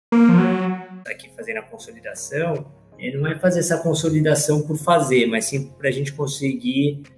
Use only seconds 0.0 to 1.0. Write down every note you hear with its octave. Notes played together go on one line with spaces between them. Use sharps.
A#3
F3
F#3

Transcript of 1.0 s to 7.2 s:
aqui fazendo a consolidação, não é fazer essa consolidação por fazer, mas sim para a gente conseguir